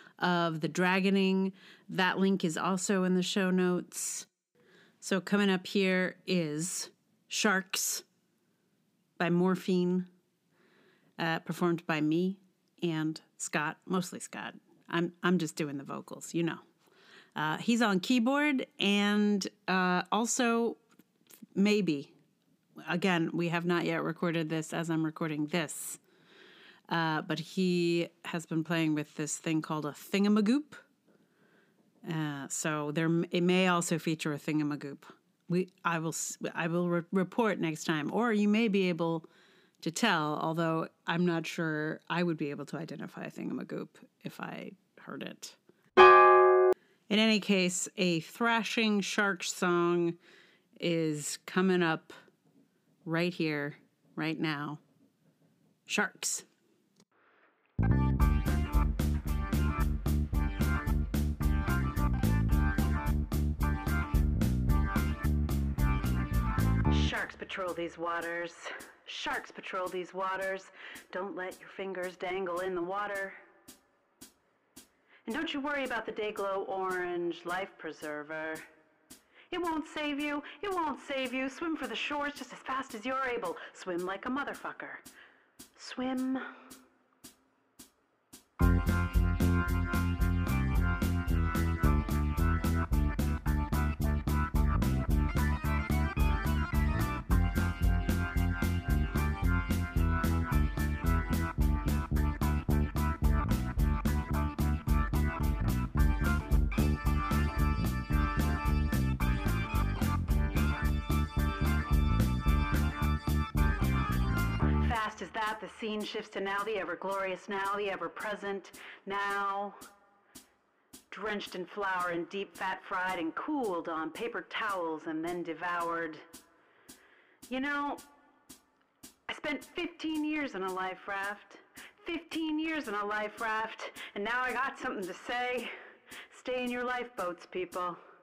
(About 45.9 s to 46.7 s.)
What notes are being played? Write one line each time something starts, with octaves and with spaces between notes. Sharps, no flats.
F#4 C5 D#5 G5 G#5 D6